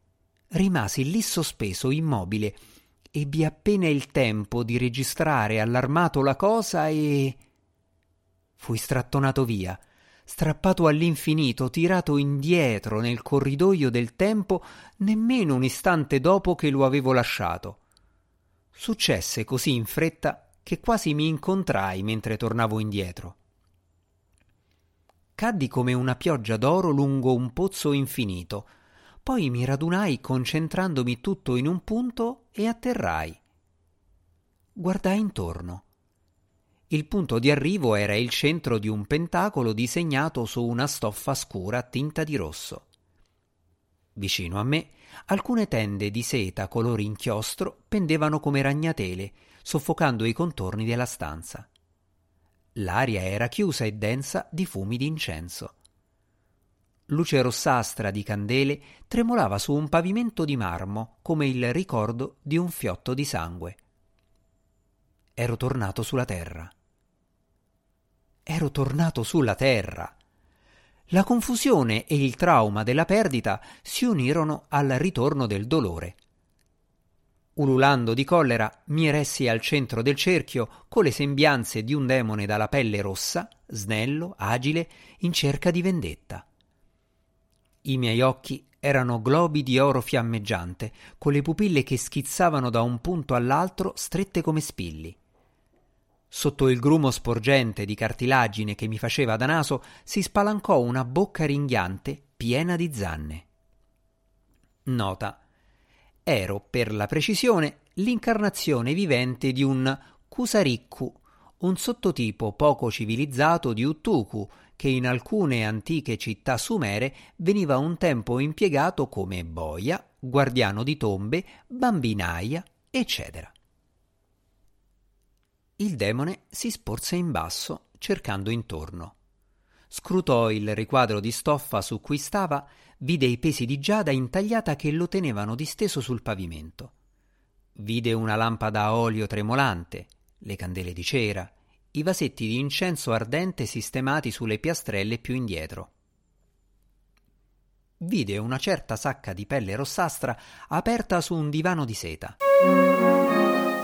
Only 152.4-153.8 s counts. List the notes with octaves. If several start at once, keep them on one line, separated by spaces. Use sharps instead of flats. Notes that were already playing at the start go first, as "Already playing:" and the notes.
Already playing: C#5
F#3 C4
F#3 A#3 C#4
F3 G#3 C4 D#5